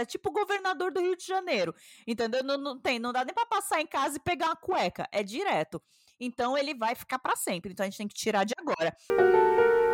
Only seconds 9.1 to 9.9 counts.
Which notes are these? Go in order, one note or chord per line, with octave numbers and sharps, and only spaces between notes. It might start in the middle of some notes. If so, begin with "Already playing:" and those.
Already playing: G4 A#4
F#4
A4
A#4